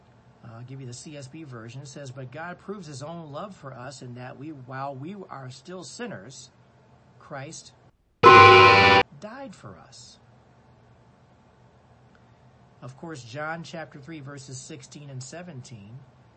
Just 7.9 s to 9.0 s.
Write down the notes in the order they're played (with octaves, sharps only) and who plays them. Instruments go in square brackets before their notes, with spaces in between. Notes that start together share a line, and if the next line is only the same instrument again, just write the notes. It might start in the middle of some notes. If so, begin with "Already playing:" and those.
[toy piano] F#4 A#4 [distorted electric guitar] G4 B4